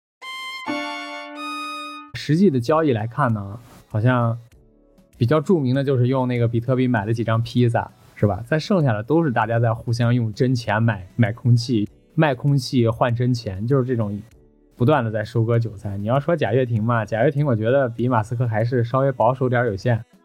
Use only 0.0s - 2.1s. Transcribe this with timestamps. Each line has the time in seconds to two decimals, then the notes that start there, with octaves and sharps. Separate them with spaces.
0.23 C6
0.67 D4 F5 A5 C#6
1.37 D#6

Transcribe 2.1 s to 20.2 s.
实际的交易来看呢，好像比较著名的就是用那个比特币买了几张披萨。是吧？再剩下的都是大家在互相用真钱买买空气，卖空气换真钱，就是这种不断的在收割韭菜。你要说贾跃亭嘛，贾跃亭我觉得比马斯克还是稍微保守点有限。